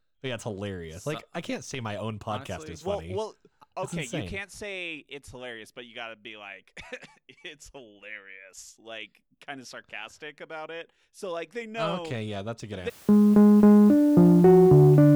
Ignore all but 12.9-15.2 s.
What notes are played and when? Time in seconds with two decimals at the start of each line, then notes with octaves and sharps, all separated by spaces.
13.09 G#3
13.36 G#3
13.63 G#3
13.90 D4
14.17 F3
14.44 F#4
14.71 D3
14.98 D4